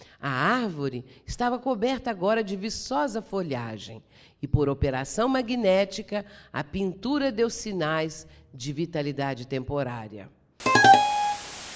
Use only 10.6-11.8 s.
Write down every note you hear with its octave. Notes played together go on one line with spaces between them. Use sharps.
C5
G#5
G5
G#5